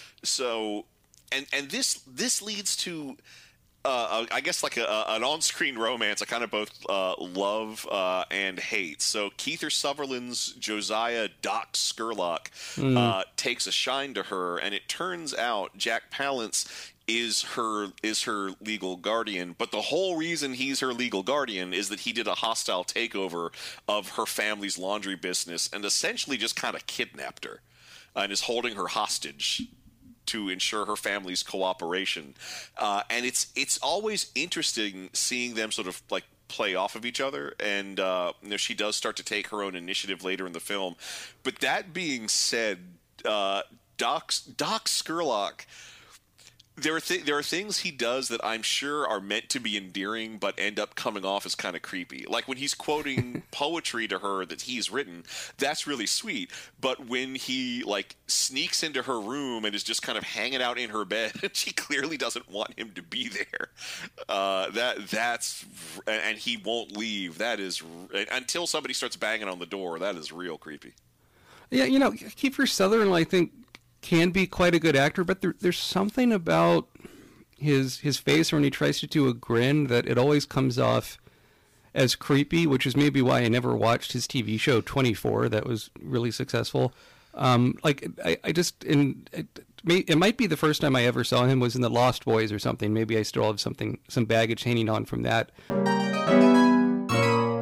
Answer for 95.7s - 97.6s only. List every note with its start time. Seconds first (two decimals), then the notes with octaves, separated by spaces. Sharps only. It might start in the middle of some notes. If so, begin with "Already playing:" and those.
Already playing: C#3 G3 A#3 C#4
95.86 G5 A#5
96.00 G5 A#5
96.13 D#5 G5
96.26 E3 G3 B3 C#5 E5
96.41 E5 G#5
96.54 G#5 B5
97.09 A#2 A#3 C#4 C#6 E6
97.22 B5 D#6